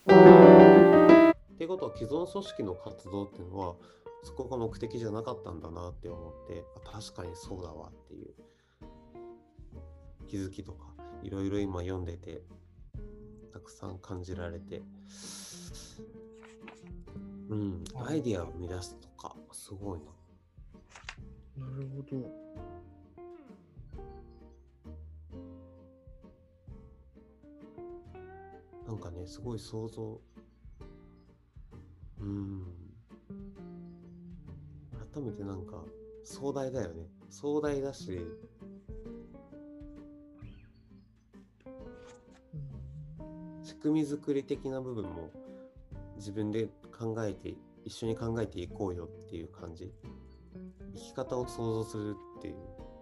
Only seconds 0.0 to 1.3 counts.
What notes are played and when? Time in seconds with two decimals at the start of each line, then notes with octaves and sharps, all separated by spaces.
0.09 E3 F#3 G4
0.26 F3
0.42 D4
0.59 G4
0.76 F3
0.93 D#4
1.09 E4